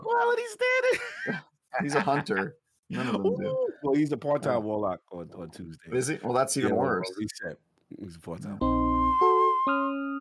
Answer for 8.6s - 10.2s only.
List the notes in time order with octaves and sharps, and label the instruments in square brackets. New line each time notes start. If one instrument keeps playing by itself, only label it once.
[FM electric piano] A#1 C4 D#4 [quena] C6
[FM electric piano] F#4 A4
C#4 D#6 F6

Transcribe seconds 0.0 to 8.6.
Quality standard. He's a hunter. None of them do. Well, he's a part-time Yeah. warlock on, on Tuesday. Is he? Well that's even Yeah, well, worse. Reset. He's a part-time Yeah.